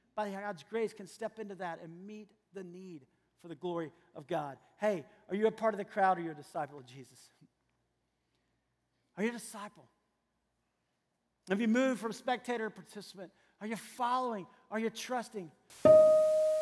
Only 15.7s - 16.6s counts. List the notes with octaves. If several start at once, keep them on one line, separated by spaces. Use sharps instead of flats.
D#5